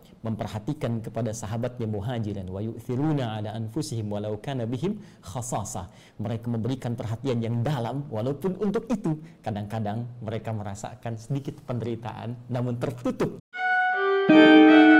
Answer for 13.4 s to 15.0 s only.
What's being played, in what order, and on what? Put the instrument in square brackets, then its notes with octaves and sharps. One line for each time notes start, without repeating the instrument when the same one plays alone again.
[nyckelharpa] F#5
G4
[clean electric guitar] D#4 [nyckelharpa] A4 G5
[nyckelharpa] E5 F#5